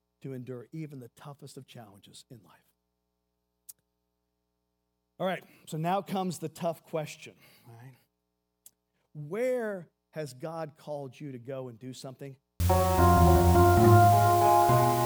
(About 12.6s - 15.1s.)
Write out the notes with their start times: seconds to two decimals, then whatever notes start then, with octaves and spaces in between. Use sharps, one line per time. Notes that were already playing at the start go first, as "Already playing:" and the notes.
Already playing: F2
12.69 F#3
12.98 F2 F4
13.17 E2
13.26 F#3
13.36 F2
13.55 F#2 F4
13.77 A2
13.83 G#2 F4
14.12 G#3
14.41 G#3
14.69 B2 G#3